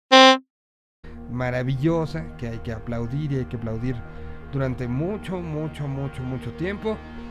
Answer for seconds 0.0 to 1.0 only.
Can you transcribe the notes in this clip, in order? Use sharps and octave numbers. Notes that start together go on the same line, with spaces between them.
C4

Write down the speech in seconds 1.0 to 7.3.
maravillosa que hay que aplaudir y hay que aplaudir durante mucho, mucho, mucho, mucho tiempo,